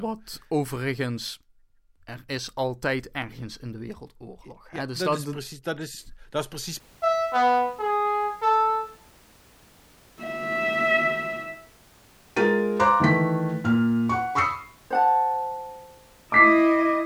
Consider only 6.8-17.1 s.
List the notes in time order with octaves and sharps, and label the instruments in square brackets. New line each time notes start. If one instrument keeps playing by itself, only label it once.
[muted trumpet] E5
B3
G#4
A4
[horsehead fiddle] E5
[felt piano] G#3 F4 A#4 A6 D#7
C5 F5 A#5 C6 D6 F#6
D#3 E3 A3 B6
A#2 F6
F#5 C#6
B5 C#6 D#6 E6 C7 C#7
[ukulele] C5 F#5 A5
[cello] E4 D#5 [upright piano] D6 B6 C7